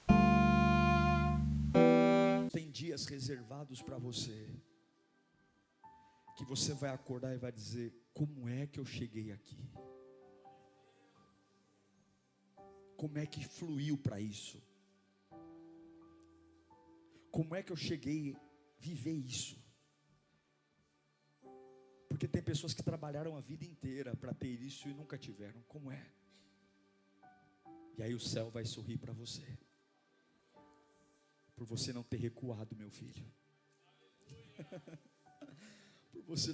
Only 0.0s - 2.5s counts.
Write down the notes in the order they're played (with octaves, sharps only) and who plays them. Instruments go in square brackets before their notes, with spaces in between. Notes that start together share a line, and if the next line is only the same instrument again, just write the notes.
[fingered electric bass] D2 G3 A3 [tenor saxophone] F4
[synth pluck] E3 B3 [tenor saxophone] G3